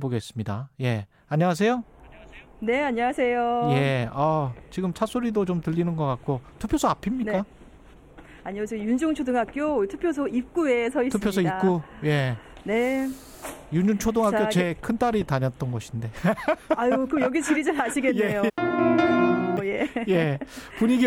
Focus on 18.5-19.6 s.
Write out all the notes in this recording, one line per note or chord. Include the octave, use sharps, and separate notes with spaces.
B2 F4
E4
B2
F4
F#3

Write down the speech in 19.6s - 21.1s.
예. 예. 분위기